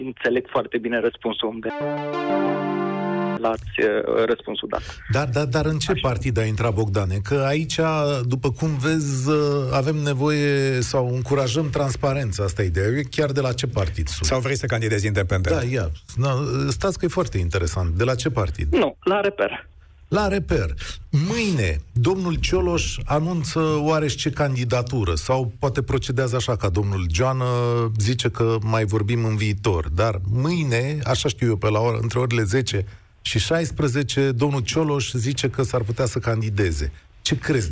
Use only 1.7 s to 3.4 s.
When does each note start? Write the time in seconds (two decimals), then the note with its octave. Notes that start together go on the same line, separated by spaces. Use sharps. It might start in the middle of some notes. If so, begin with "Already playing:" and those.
Already playing: D4
1.81 D3
1.97 D4
2.13 F4
2.30 G3
2.47 D3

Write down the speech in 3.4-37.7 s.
l-ați uh, răspunsul dat. Dar, dar, dar în ce Așa. partid a intrat Bogdane? Că aici, după cum vezi, uh, avem nevoie sau încurajăm transparența, asta e ideea. Chiar de la ce partid sunt? Sau vrei să candidezi independent? Da, ia. No, stați că e foarte interesant. De la ce partid? Nu, la reper. La reper. Mâine, domnul Cioloș anunță oarește candidatură sau poate procedează așa ca domnul Joană zice că mai vorbim în viitor. Dar mâine, așa știu eu, pe la oră, între orele 10 și 16, domnul Cioloș zice că s-ar putea să candideze. Ce crezi